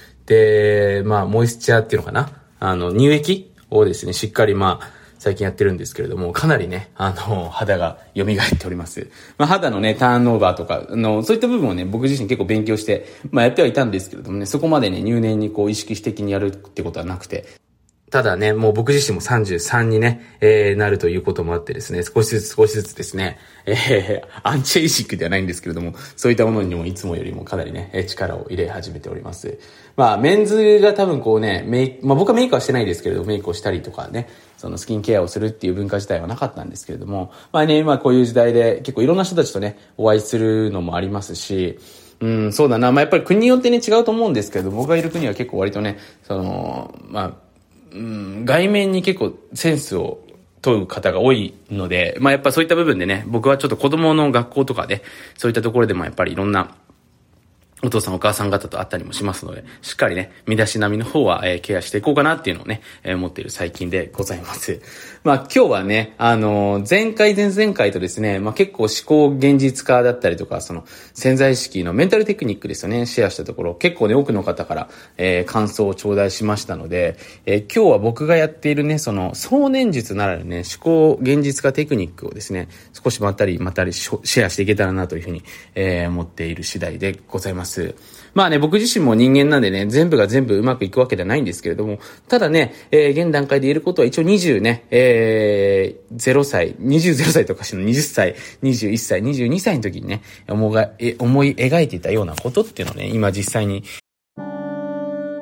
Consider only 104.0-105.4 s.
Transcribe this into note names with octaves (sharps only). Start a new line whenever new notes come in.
D3 G3 C#4 D4